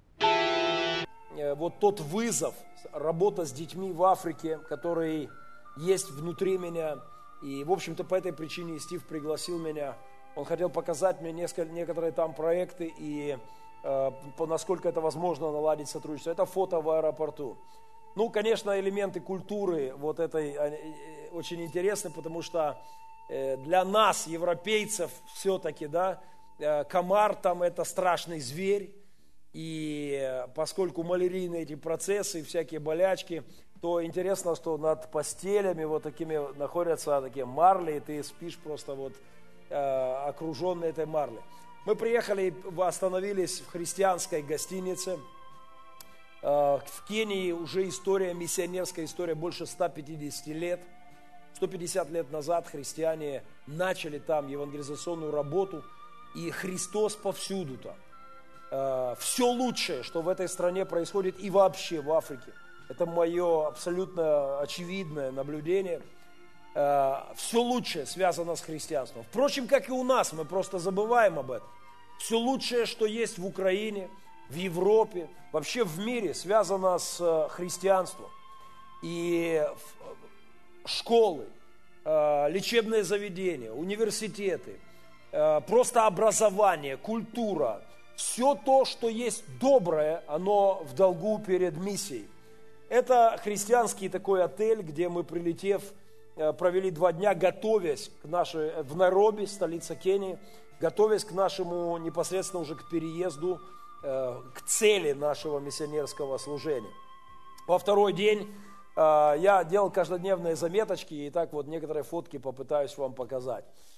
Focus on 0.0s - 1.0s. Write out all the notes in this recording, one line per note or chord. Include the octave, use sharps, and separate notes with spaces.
E3 F4 G4 G#4 E5 A5